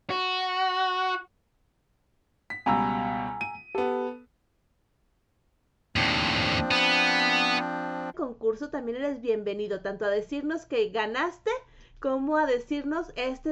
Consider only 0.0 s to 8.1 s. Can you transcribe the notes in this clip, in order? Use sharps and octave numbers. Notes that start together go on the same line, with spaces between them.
F#4
B6
C#2 B2 G3 G#5 A#5 E6
D#7
B3 G4 A4
D#2 A2 F3 C4 D4
B3